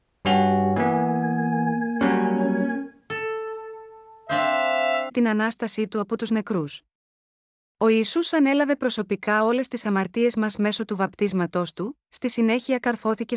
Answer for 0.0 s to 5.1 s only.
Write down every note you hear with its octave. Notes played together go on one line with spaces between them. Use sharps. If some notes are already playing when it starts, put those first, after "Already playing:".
G2 C#4 F#4 G4
E3 A#3 B3 G#5
F#3 G3 C#4
A4
C4 D4 C5 E5 F5